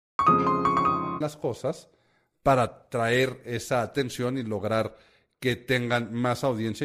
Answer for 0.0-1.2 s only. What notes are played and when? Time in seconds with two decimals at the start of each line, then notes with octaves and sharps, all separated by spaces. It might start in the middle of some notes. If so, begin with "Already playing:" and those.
0.19 C#6
0.27 F2 C#3 F3 G#3 D#6
0.47 C6
0.65 C#6
0.77 C#6
0.85 D#6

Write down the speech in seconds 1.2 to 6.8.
las cosas para traer esa atención y lograr que tengan más audiencia